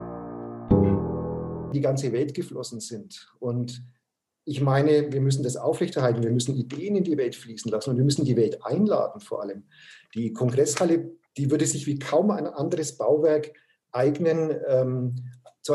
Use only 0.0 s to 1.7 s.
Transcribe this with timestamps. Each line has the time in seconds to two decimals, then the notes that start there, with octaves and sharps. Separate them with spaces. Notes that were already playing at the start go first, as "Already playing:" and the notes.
Already playing: A#1 A#2
0.71 E1 E2 G2 E3 G3